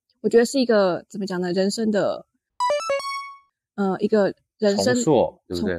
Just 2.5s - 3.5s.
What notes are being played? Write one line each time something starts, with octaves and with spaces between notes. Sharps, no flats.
B5
D5
E6
C#5
C#6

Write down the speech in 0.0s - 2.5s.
我觉得是一个怎么讲呢？人生的